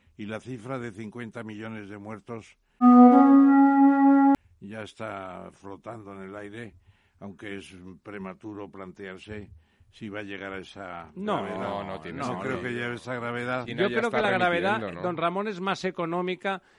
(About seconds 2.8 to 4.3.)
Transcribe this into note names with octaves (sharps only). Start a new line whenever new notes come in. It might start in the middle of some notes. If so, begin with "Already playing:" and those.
Already playing: B3
C#4